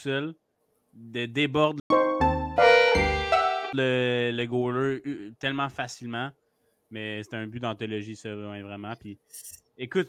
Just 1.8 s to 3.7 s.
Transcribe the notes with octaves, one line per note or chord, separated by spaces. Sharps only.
D#4 C5 C#6
D#2 C4 A5
A#4 B4 D5 F5
G1 D2 G4 C7
E5 F#5 E6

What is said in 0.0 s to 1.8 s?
seul. De déborde